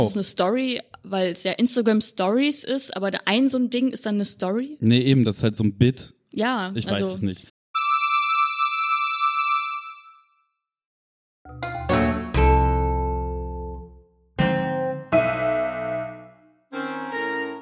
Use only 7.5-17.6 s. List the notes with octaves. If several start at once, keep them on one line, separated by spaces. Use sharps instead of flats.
D6 E6
D2 B2
F4
D#2
A#2 F#3 A3 D4 F#4 C#5
C2 F2 A4
G#2 D3 F3 G#3 C4
B1 E5 D#7
D#3 C4 C#4
A2 A#4 A#5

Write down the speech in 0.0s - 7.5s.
ist es eine Story, weil es ja Instagram Stories ist, aber der ein so ein Ding ist dann eine Story. nee, eben, das ist halt so ein Bit. Ja, Ich also weiß es nicht.